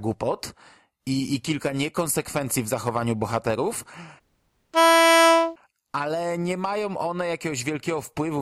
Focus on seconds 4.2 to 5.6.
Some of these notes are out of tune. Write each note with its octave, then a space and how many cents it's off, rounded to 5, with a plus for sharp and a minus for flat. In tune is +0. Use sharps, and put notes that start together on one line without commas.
E4 +5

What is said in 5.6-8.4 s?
ale nie mają one jakiegoś wielkiego wpływu,